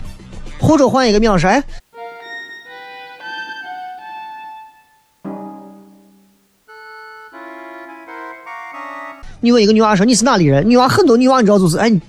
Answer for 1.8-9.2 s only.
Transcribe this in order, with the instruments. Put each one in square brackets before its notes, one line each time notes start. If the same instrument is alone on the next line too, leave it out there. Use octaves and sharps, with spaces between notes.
[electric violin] A#4 F5
A#6
B4 G5
A5 G6
F#5
A5
[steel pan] G3 C#4 D#4
[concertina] A4 F#6
C#4 E4 F4
E4 G#5
E4 A#4 C5 F#5 C6
F5 F#5 A#5 C#6 D6
C#4 D4 E5 A#5 C#6 D#6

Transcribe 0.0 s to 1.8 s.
或者换一个面说，哎，